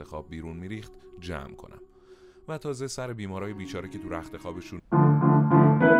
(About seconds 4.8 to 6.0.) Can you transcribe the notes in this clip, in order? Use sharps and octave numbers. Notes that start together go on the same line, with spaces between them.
D3 F3 A3
D3 F3 A3
D3 F3 A3
E3 B3 E4 B4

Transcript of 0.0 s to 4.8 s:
خواب بیرون میریخت جمع کنم و تازه سر بیمارای بیچاره که تو رخت خوابشون